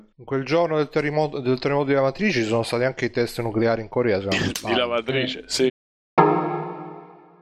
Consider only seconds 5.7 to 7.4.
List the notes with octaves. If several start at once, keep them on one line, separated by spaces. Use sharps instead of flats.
D#3 F3 F4 G#4 A4